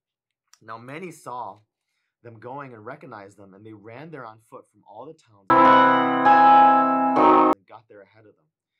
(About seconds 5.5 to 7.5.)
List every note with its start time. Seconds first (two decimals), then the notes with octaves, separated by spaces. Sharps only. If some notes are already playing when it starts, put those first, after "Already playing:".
Already playing: C3 E3 C4 E4
5.65 D#5 F#5
6.25 E5 G#5
7.16 D#3 F#3 C4 D#4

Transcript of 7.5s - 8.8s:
and got there ahead of them.